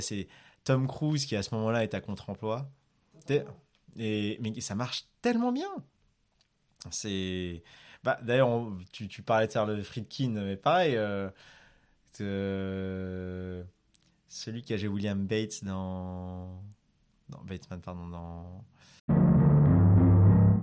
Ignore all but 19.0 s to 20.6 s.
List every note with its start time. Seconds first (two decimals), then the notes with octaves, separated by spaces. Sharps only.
19.09 D2 D3 F3 A#3
19.38 D2 D3 F3 A#3
19.66 G2 F3 C4
19.94 G2 F3 C4
20.23 G#2 F3 G#3